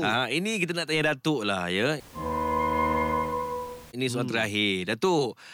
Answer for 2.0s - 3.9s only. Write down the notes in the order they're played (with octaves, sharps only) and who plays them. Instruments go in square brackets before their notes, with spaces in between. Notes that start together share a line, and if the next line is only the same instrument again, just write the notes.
[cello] D#2 [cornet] B4 [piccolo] C6